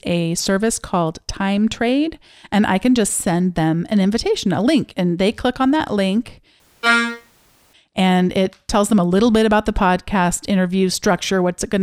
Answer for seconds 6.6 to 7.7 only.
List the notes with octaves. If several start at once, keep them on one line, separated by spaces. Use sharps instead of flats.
A#3